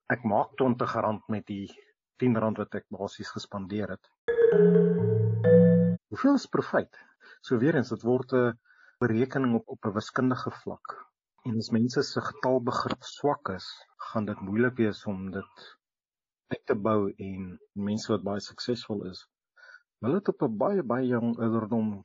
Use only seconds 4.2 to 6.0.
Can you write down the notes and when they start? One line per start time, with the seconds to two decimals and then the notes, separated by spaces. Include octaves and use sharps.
4.28 A#4
4.42 A4
4.52 F3 G#4
4.75 A4
4.98 A2
5.44 F3 B4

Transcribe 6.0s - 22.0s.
Hoeveel is profit? So weer eens, dit word 'n berekening op op 'n wiskundige vlak. En as mense se getalbegrip swak is, gaan dit moeilik wees om dit uit te bou en mense wat baie suksesvol is, hulle het op 'n baie baie jong ouderdom